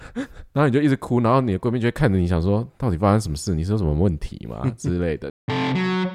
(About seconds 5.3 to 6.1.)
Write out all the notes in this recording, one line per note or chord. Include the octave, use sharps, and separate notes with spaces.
C3 A4
F#3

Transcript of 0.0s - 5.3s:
然后你就一直哭，然后你的闺蜜就会看着你，想说到底发生什么事，你是有什么问题吗之类的。